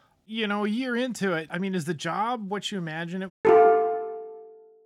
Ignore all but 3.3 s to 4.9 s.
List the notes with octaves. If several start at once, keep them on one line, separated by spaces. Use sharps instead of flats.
F4 G4 A4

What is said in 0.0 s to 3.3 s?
you know, a year into it, I mean, is the job what you imagine it